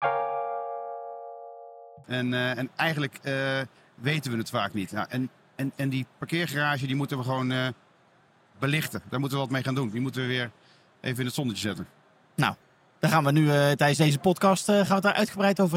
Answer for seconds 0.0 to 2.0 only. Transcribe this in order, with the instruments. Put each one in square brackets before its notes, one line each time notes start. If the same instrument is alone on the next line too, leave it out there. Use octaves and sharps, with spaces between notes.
[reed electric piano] A#4 C#5 F5 G5 G#5 D6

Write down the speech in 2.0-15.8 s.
En, en eigenlijk weten we het vaak niet. Nou, en, en, en die parkeergarage die moeten we gewoon belichten. Daar moeten we wat mee gaan doen. Die moeten we weer even in het zonnetje zetten. Daar gaan we nu eh, tijdens deze podcast eh, gaan we het daar uitgebreid over